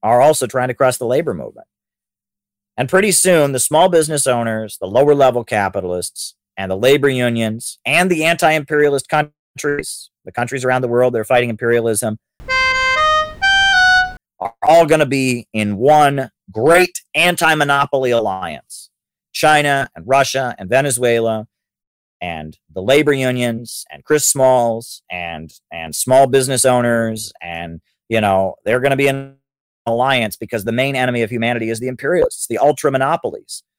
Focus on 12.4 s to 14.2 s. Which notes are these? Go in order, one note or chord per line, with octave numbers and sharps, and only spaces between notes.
C5
C5
D#5
G5
F#5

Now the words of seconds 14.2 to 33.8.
are all going to be in one great anti monopoly alliance. China and Russia and Venezuela and the labor unions and Chris Smalls and and small business owners and you know they're going to be in an alliance because the main enemy of humanity is the imperialists, the ultra monopolies